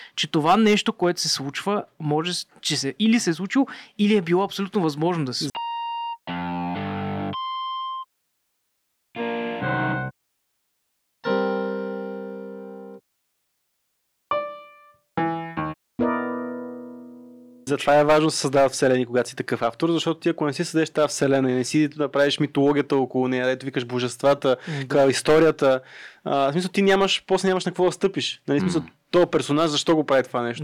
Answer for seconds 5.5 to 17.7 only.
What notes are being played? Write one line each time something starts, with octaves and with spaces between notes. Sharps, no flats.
A#5
F2
G2 D3
C6
A#3 D4 F4
C2 F#2 D#3 C5 F#5
G3 C4 A#4 A5
D5
E3
D#2
B3 E4 A#4 B4 D5 D#5